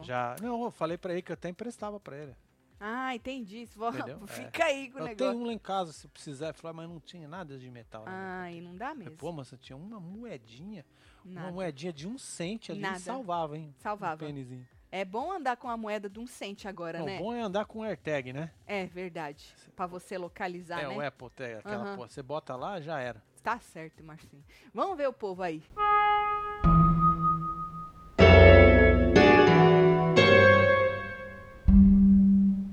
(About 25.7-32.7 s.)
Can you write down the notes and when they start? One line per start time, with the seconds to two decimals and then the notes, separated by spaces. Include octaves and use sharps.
25.78 G#4
26.64 E3 D#6
28.19 B1 F2 A4 C#5 E5
29.16 D4 F#4 G#4 D5
29.47 E3
30.16 G2 C5 C#5 C#6
31.68 G3